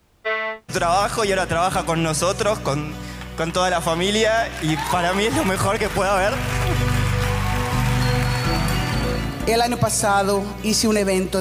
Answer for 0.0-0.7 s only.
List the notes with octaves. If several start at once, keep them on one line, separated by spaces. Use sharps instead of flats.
A3